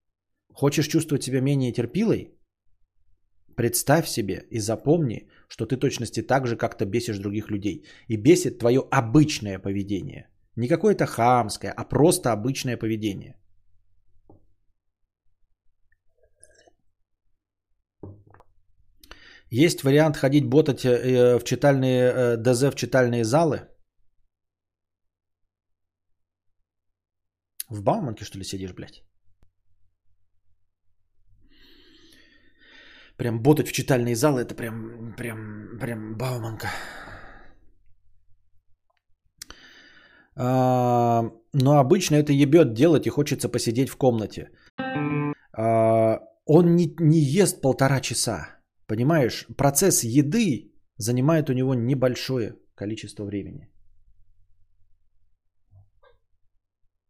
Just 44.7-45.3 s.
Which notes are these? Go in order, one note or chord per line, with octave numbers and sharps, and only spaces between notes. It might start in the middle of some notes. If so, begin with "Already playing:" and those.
C4
D3
D3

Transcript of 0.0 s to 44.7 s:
Хочешь чувствовать себя менее терпилой? Представь себе и запомни, что ты точности так же как-то бесишь других людей. И бесит твое обычное поведение. Не какое-то хамское, а просто обычное поведение. Есть вариант ходить ботать э, в читальные, э, ДЗ в читальные залы. В Бауманке, что ли, сидишь, блядь? Прям ботать в читальные залы, это прям, прям, прям Бауманка. А, но обычно это ебет делать и хочется посидеть в комнате.